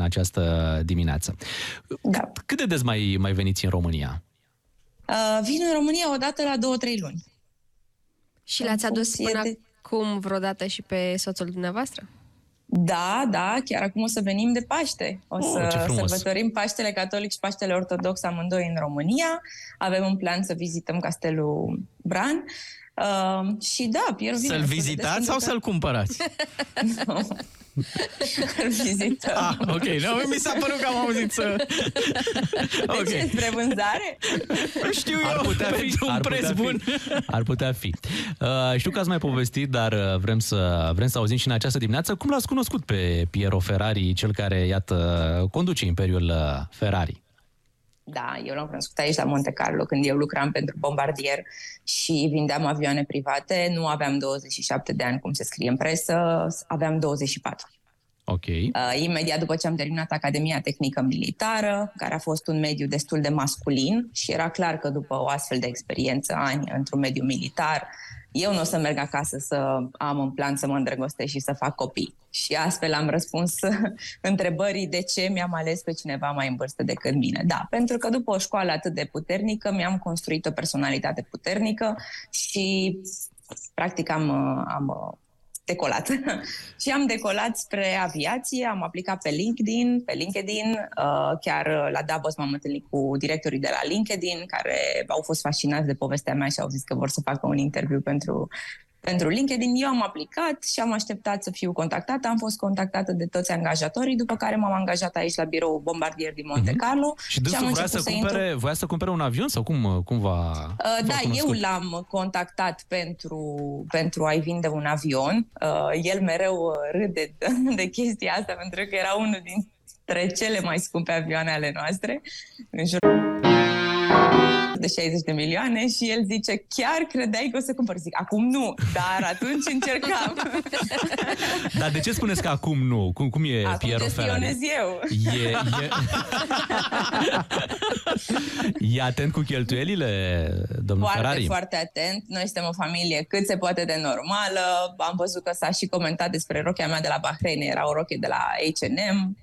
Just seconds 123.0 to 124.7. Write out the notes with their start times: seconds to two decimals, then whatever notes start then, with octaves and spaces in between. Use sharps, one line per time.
123.03 G#3 D#4
123.44 A#2 F3
124.10 A1 C#6
124.32 B3 F#4 G4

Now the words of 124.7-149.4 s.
de 60 de milioane și el zice, chiar credeai că o să cumpăr? Zic, acum nu, dar atunci încercam. dar de ce spuneți că acum nu? Cum, cum e acum Piero Ferrari? eu. E, e... e atent cu cheltuielile, domnul foarte, Ferrari? Foarte, atent. Noi suntem o familie cât se poate de normală. Am văzut că s-a și comentat despre rochia mea de la Bahrain, era o rochie de la H&M,